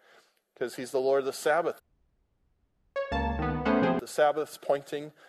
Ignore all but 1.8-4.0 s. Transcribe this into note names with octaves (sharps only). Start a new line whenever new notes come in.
C#5
C#2 A#3 A5
D#3 B3
A3 B3 C#4 C5 F#5
C3 F3 C4 G#4 C5